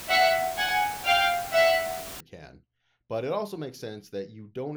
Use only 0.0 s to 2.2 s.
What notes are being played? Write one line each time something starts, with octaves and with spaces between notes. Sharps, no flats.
E5 F#5
F#5 G#5
F5 G5
E5 F#5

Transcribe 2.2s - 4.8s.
can. But it also makes sense that you don't